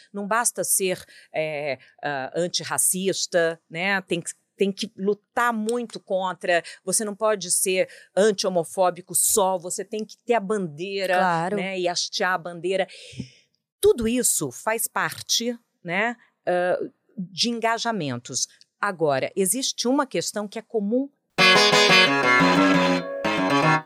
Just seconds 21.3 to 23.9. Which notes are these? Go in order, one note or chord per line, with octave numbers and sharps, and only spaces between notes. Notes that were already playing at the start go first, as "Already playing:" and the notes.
F#3 A#3
G#3 B3
G#3 B3
F#3 A#3
C#3
B2
F2
F#2
F2
G#2
F#2
C#3
B2 D#3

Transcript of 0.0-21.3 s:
Não basta ser é, uh, antirracista, né, tem que tem que lutar muito contra. Você não pode ser anti-homofóbico só, você tem que ter a bandeira, claro. né? E hastear a bandeira. Tudo isso faz parte, né? Uh, de engajamentos. Agora, existe uma questão que é comum